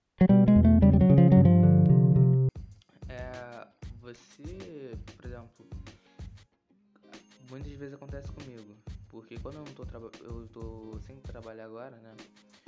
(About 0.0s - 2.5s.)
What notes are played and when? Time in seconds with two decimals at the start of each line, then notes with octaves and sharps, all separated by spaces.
0.21 F#3
0.29 B2 G3
0.48 G#3
0.56 E2
0.65 A3
0.82 C#3 G3
0.93 G3
1.01 F#3
1.10 C#3
1.18 F3
1.32 G2 F#3
1.45 F3
1.63 D3
1.89 C3
2.16 C3